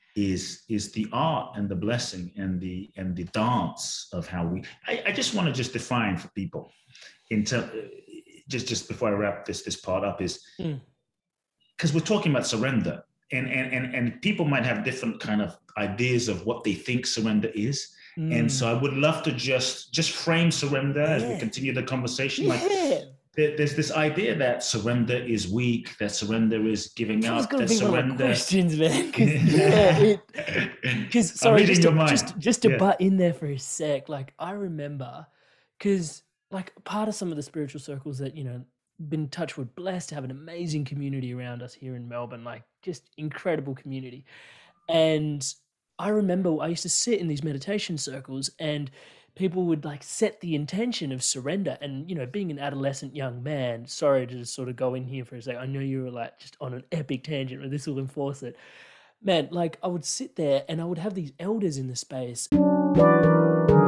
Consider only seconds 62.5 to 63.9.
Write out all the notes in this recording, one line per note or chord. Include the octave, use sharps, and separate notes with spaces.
F#3 C#4 D4
E3 F#4 B4 D5
E3 A#4
D3 D#3 F#3 G#4 A#4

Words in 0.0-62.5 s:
is is the art and the blessing and the and the dance of how we i, I just want to just define for people in terms just just before I wrap this this part up is because mm. we're talking about surrender and, and and and people might have different kind of ideas of what they think surrender is mm. and so I would love to just just frame surrender yeah. as we continue the conversation yeah. like there's this idea that surrender is weak, that surrender is giving up. That surrender. questions, man. Because sorry, just to, just just to yeah. butt in there for a sec. Like I remember, because like part of some of the spiritual circles that you know been touched with blessed to have an amazing community around us here in melbourne like just incredible community and i remember i used to sit in these meditation circles and people would like set the intention of surrender and you know being an adolescent young man sorry to just sort of go in here for a second i know you were like just on an epic tangent but this will enforce it man like i would sit there and i would have these elders in the space